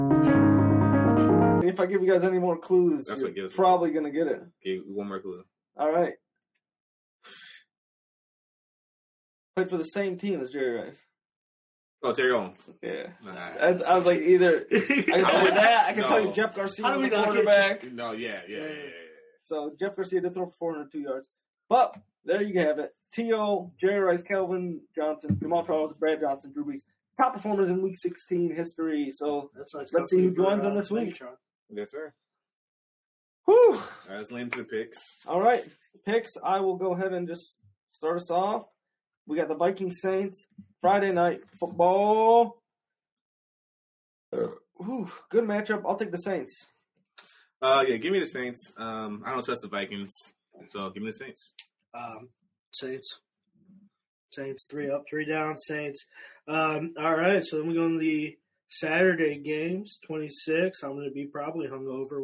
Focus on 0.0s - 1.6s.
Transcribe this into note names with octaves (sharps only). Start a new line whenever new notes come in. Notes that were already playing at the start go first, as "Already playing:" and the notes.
Already playing: C#3
D#3 D#4
C#4
G#2
D#4
G#2 D#4
D#4
G#2 D#4
C#4
A#3 D#4
D#4
F3 D#4 G#4
F4 A#4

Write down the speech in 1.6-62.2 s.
you, if I give you guys any more clues, That's you're what gives me- probably gonna get it. Okay, one more clue. All right. Played for the same team as Jerry Rice. Oh, Terrell Owens. Yeah. Nice. That's, I was like, either I can tell you that. I can No. tell you Jeff Garcia was the not get quarterback. No, yeah, yeah, yeah, yeah. yeah. So Jeff Garcia did throw for 402 yards. But there you have it. T.O., Jerry Rice, Calvin Johnson, Jamaal Charles, Brad Johnson, Drew Brees. Top performers in Week 16 history. So, That's nice Let's see who company joins on this week. Megatron. Yes, sir. whew. All right, let's lean to the picks. All right, picks. I will go ahead and just start us off. We got the Viking Saints Friday night football. Whew, good matchup. I'll take the Saints. Uh, yeah, give me the Saints. Um, I don't trust the Vikings, so give me the Saints. Um, Saints. Saints, three up, three down, Saints. Um, all right, so then we go on the Saturday games, 26. I'm going to be probably hungover